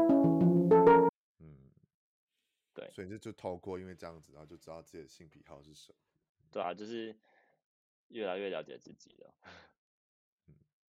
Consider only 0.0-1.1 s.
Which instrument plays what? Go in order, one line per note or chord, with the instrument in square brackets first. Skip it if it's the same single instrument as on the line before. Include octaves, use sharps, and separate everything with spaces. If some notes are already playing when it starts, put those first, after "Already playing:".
Already playing: [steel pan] E4
C#4
E3
F3
C#4
C#4 A4
C#4 A#4